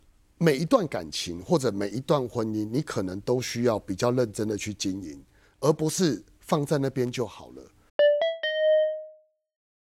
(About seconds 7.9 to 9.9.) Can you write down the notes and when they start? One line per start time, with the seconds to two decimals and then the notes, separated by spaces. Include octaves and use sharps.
7.99 D5
8.22 E5
8.43 D#5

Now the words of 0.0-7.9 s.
每一段感情或者每一段婚姻，你可能都需要比较认真的去经营，而不是放在那边就好了。